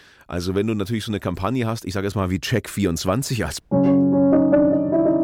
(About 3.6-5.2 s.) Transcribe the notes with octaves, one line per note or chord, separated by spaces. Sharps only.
F#2 C#3 F#3 C#4 C#5
C#4 C#5
C#4 C#5
D#4 D#5
D4 D5
D#4 D#5
E4 E5
D#4 D#5